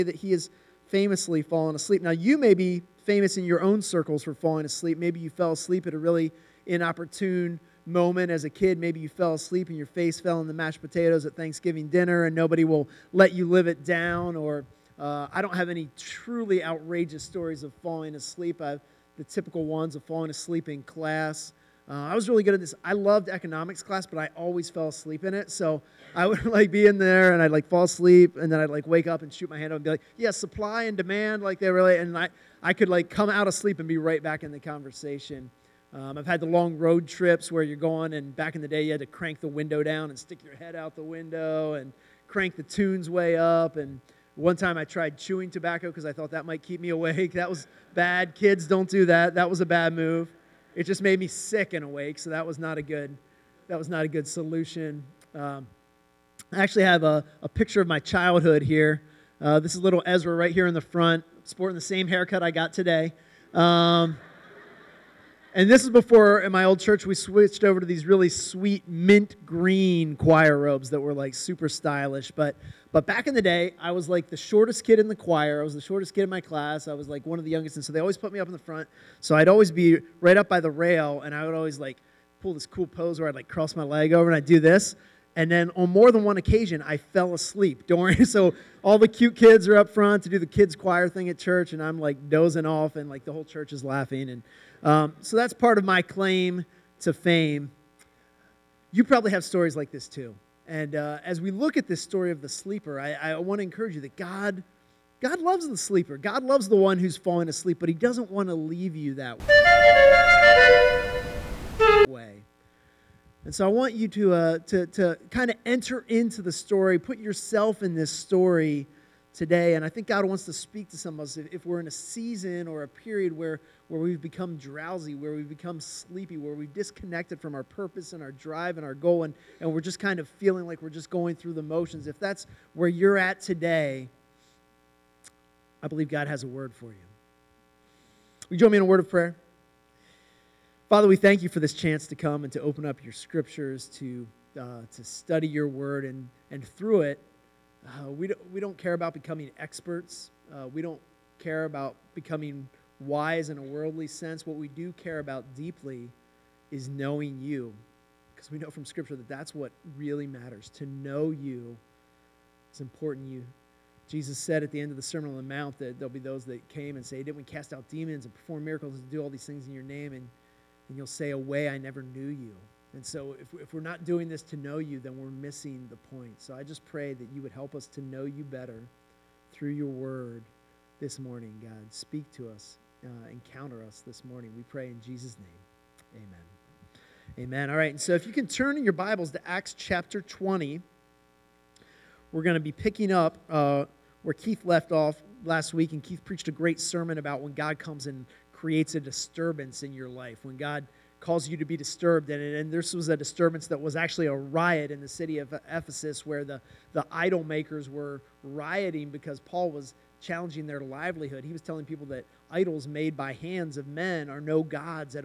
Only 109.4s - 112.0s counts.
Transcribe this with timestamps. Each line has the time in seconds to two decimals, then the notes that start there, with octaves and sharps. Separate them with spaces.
109.49 D5
109.64 F5
109.79 D5
109.94 C#5
110.10 F5
110.25 F5
110.41 D5
110.56 B4
111.79 A4
111.87 G#4